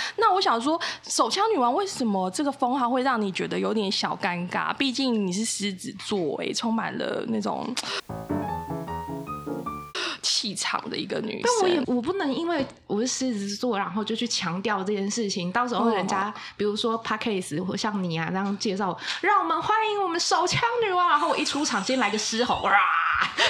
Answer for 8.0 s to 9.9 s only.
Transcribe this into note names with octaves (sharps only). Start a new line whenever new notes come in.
A1
G2 D3 F#3 A3
G#5
E2 A5
C#3 E3
E2 A#5
C#3 E3
D2 D#6
D3 F3 A#3 C#4
D2 D6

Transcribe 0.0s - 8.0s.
那我想说，手枪女王为什么这个封号会让你觉得有点小尴尬？毕竟你是狮子座，哎，充满了那种